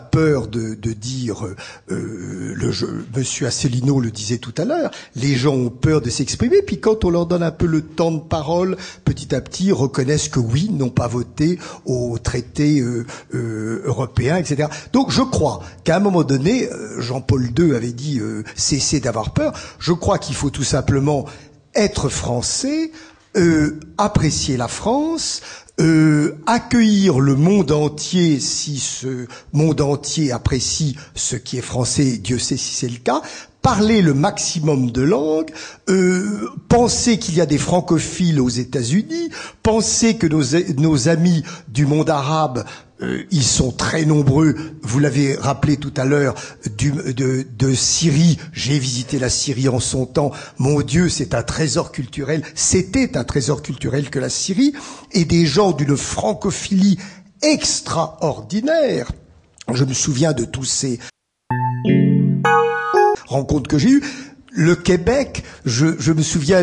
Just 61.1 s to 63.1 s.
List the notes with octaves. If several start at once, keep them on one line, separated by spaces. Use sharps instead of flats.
B2 A5
C#3 F#3 A3
A#4 G#5 C#6 D#6 F#6
F#4 G#4 G#5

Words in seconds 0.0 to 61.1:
peur de, de dire, euh, le jeu, Monsieur Asselineau le disait tout à l'heure, les gens ont peur de s'exprimer, puis quand on leur donne un peu le temps de parole, petit à petit, reconnaissent que oui, n'ont pas voté au traité euh, euh, européen, etc. Donc je crois qu'à un moment donné, euh, Jean-Paul II avait dit euh, cessez d'avoir peur. Je crois qu'il faut tout simplement être français, euh, apprécier la France, euh, accueillir le monde entier si ce monde entier apprécie ce qui est français, Dieu sait si c'est le cas, parler le maximum de langues, euh, penser qu'il y a des francophiles aux États-Unis, penser que nos, amis du monde arabe euh, ils sont très nombreux. Vous l'avez rappelé tout à l'heure de, de Syrie. J'ai visité la Syrie en son temps. Mon Dieu, c'est un trésor culturel. C'était un trésor culturel que la Syrie et des gens d'une francophilie extraordinaire. Je me souviens de tous ces